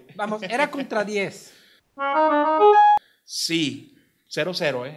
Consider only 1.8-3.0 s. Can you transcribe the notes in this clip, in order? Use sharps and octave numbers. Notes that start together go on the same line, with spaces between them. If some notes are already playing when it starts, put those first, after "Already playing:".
C#4
D#4
D4
D#4
G#4
G#5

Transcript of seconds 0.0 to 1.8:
vamos, era contra 10.